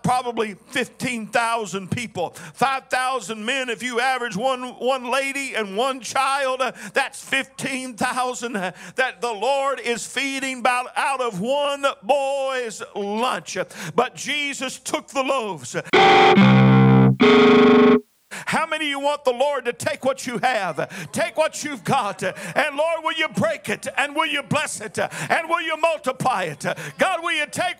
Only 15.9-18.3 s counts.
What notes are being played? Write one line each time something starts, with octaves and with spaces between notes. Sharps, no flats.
F#4 G#4 A4 D5 F5 G5
C3 G3
B3 G#4 A4